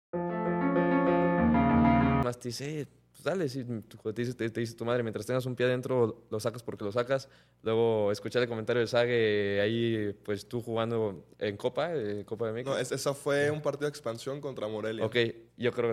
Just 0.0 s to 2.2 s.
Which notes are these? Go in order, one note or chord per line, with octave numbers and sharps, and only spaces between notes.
F3
A3
F3
C#4
F3
C#4
F3
F3
D#2
C#3
D#2
C#3
C#3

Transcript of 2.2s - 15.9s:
más te dice, pues dale, si te, dice, te, dice tu madre, mientras tengas un pie adentro, lo sacas porque lo sacas. Luego escuchar el comentario de Sage ahí, pues tú jugando en Copa, eh, Copa de México. No, esa fue un partido de expansión contra Morelia. Ok, yo creo